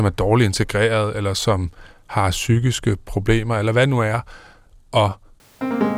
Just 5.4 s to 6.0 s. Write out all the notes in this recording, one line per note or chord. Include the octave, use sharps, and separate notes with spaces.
C4
A#3
G#3